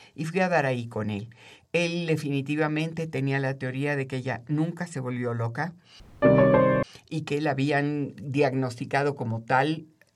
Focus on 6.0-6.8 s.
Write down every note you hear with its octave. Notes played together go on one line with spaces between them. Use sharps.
C3 D#3 G3 D5
C#5
C5